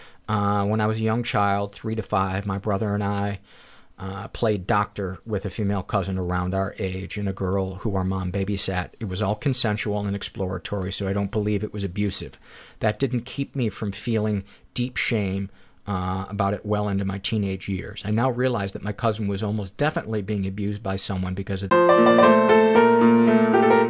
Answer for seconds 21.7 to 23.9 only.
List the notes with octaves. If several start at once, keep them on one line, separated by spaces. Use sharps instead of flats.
F3 C5
D5
A#2
D5
D5
A3 C5
A3 A4
A#2 A#4
A#2
A3
A#2 G4
A4
A#4